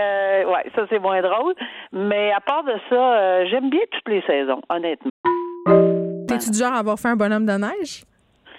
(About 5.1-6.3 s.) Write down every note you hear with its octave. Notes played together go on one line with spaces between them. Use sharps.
F4 B5
F3 E4 G4 D5 D#5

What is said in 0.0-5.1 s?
Euh, ouais, ça, c'est moins drôle. Mais à part de ça, euh, j'aime bien toutes les saisons, honnêtement.